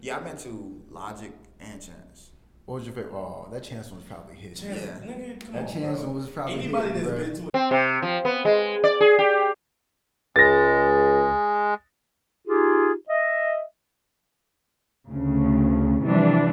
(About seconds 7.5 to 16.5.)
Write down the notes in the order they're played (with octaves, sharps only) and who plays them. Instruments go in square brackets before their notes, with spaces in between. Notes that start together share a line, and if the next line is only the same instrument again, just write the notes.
[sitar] C4
C3
F3
B3
G#3
D5
G#4
G4
[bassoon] C#2 [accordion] G#3 [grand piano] A6 A#6
[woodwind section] D#4 F4 G4 G#4
D#5 E5
[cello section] D2 C#3
C3 E3 F3 G3 D4